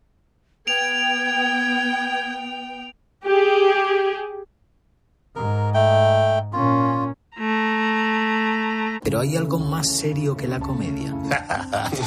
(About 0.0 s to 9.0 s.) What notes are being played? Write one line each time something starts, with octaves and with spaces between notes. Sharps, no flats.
B3 G5 G#6 D7 F7
G4 G#4
G#2 A#4
A3 G5
A#2 C#4 F4
A3 A#5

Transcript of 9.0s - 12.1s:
Pero hay algo más serio que la comedia.